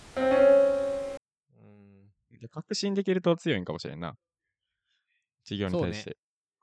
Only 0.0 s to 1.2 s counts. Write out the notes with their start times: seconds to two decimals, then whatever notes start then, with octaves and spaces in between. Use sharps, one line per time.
0.17 C4
0.31 C#4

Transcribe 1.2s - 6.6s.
うん。で確信できると強いんかもしれんな。授業に対して。